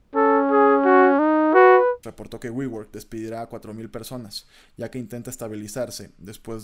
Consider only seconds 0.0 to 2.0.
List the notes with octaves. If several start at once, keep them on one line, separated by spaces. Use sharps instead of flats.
C#4 A4
G#4
F#4
D#4
F#4 B4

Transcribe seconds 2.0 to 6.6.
reportó que WeWork despedirá a 4.000 personas, ya que intenta estabilizarse después